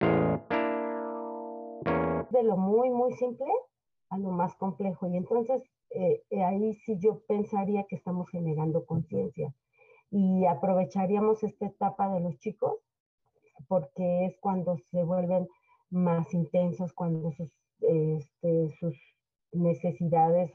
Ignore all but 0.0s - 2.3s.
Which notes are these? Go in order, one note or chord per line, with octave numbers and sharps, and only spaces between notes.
A1 E2 G#3 F5
A#3 D4 E4 A#5
E2 A#3 C#4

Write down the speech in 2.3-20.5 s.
de lo muy, muy simple a lo más complejo. Y entonces eh, ahí sí yo pensaría que estamos generando conciencia y aprovecharíamos esta etapa de los chicos porque es cuando se vuelven más intensos, cuando sus, este, sus necesidades